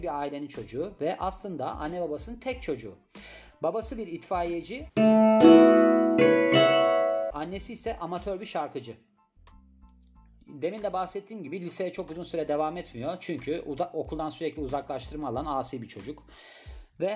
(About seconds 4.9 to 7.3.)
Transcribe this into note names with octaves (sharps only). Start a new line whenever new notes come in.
A3
B3 E4 F#4
B4 C#5
C#5 E5 F#5 C#6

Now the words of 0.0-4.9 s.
bir ailenin çocuğu ve aslında anne babasının tek çocuğu. Babası bir itfaiyeci,